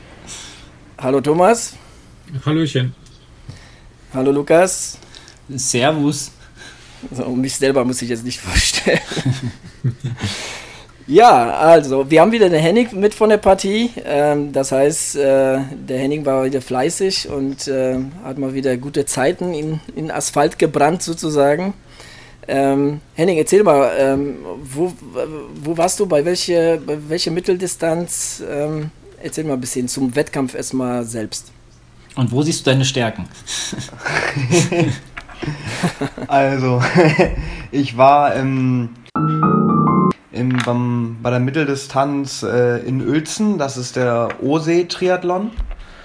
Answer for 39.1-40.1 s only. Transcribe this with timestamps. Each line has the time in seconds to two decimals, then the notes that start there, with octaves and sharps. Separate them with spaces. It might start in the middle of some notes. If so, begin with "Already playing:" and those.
39.16 D#3 E6
39.43 F#3 A3 D#6
39.69 D#3 D6
39.87 C6
39.96 F#3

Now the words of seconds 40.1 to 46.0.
im, beim, bei der Mitteldistanz äh, in Uelzen, das ist der Osee-Triathlon.